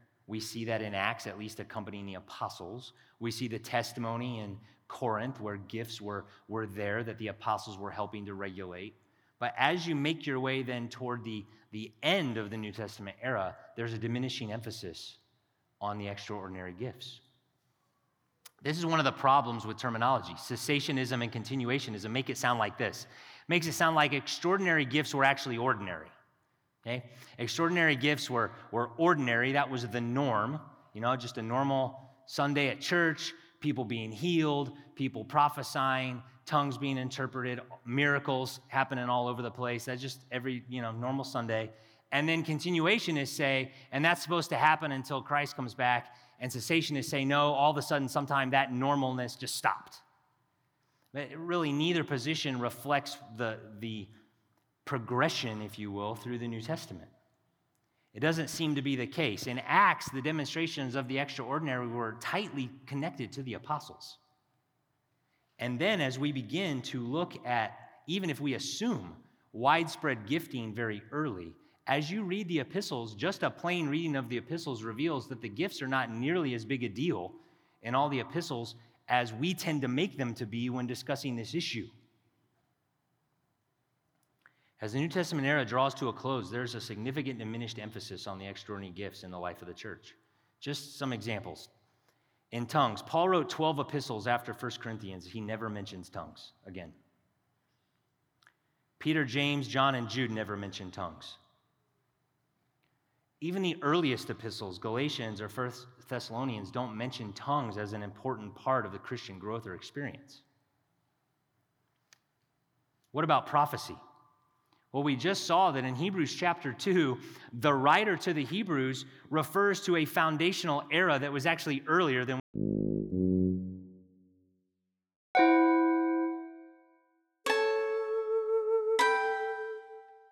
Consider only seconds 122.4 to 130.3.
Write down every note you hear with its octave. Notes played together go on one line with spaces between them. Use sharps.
G#1
F#2
E4 C5 F#5
A4 C#5 A5
G5 B5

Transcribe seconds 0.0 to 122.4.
We see that in Acts, at least accompanying the apostles. We see the testimony in Corinth where gifts were, were there that the apostles were helping to regulate. But as you make your way then toward the, the end of the New Testament era, there's a diminishing emphasis on the extraordinary gifts. This is one of the problems with terminology. Cessationism and continuationism make it sound like this. Makes it sound like extraordinary gifts were actually ordinary. Okay? Extraordinary gifts were, were ordinary. That was the norm. You know, just a normal Sunday at church, people being healed, people prophesying, tongues being interpreted, miracles happening all over the place. That's just every, you know, normal Sunday. And then continuationists say, and that's supposed to happen until Christ comes back. And cessationists say, no, all of a sudden, sometime that normalness just stopped. But really, neither position reflects the, the progression, if you will, through the New Testament. It doesn't seem to be the case. In Acts, the demonstrations of the extraordinary were tightly connected to the apostles. And then, as we begin to look at, even if we assume widespread gifting very early, as you read the epistles, just a plain reading of the epistles reveals that the gifts are not nearly as big a deal in all the epistles as we tend to make them to be when discussing this issue. As the New Testament era draws to a close, there's a significant diminished emphasis on the extraordinary gifts in the life of the church. Just some examples. In tongues, Paul wrote 12 epistles after 1 Corinthians. He never mentions tongues again. Peter, James, John, and Jude never mention tongues. Even the earliest epistles, Galatians or First Thessalonians, don't mention tongues as an important part of the Christian growth or experience. What about prophecy? Well, we just saw that in Hebrews chapter 2, the writer to the Hebrews refers to a foundational era that was actually earlier than